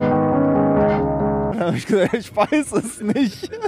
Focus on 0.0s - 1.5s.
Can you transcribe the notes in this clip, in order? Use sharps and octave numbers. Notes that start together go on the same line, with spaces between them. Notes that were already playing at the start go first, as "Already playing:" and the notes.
Already playing: G#2 D#3 B3
D#3
D#3 C#4
D#3 G#3
C#2
C#2
C#2